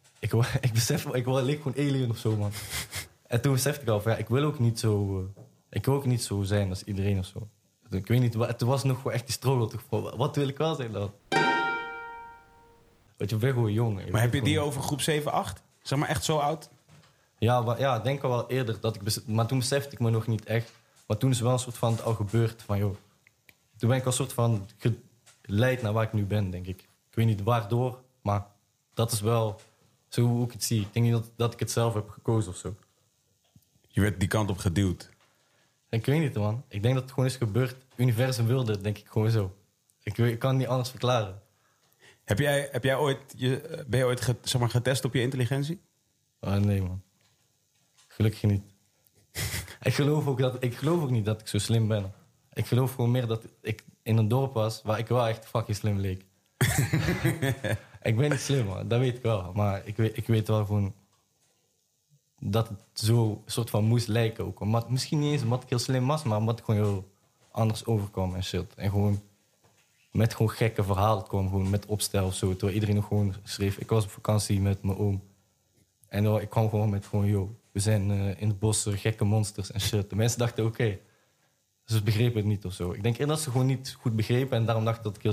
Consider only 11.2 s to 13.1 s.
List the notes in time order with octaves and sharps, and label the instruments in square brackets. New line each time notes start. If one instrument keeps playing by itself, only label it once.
[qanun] A#4 G5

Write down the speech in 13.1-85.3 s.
Want je bent gewoon jong. Maar heb je die over groep 7, 8? Zeg maar echt zo oud? Ja, wa- ja, ik denk al wel eerder. Dat ik maar toen besefte ik me nog niet echt. Maar toen is wel een soort van het al gebeurd. Van, joh, toen ben ik al een soort van geleid naar waar ik nu ben, denk ik. Ik weet niet waardoor, maar dat is wel zo hoe ik het zie. Ik denk niet dat, dat ik het zelf heb gekozen of zo. Je werd die kant op geduwd. Ik weet niet, man. Ik denk dat het gewoon is gebeurd. Het universum wilde het, denk ik gewoon zo. Ik, kan het niet anders verklaren. Heb jij, heb jij ooit, je, ben je ooit zeg maar, getest op je intelligentie? Oh, nee, man. Gelukkig niet. ik, geloof ook dat, ik geloof ook niet dat ik zo slim ben. Ik geloof gewoon meer dat ik in een dorp was waar ik wel echt fucking slim leek. ik ben niet slim, man. Dat weet ik wel. Maar ik weet, ik weet wel gewoon dat het zo soort van moest lijken ook. Omdat, misschien niet eens omdat ik heel slim was, maar omdat ik gewoon heel anders overkwam en shit. En gewoon met gewoon gekke verhalen kwam, gewoon met opstel of zo. Terwijl iedereen gewoon schreef. Ik was op vakantie met mijn oom. En ik kwam gewoon met gewoon, yo, we zijn eh, in het bos eh, gekke monsters en shit. De mensen dachten, oké. Dus ze begrepen het niet of zo. Ik denk eerder dat ze gewoon niet goed begrepen en daarom dachten dat ik heel